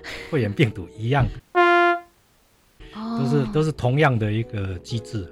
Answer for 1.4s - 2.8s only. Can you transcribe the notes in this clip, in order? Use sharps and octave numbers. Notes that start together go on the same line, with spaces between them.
F4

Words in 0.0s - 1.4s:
肺炎病毒一样，